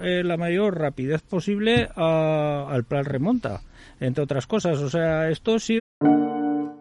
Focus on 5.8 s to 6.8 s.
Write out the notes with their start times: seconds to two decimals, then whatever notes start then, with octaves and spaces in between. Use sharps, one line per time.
6.01 D3 A#3 F#5